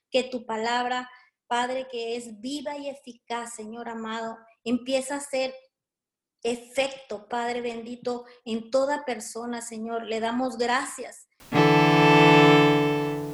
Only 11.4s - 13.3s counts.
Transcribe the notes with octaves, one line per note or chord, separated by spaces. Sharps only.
D3 E3 A4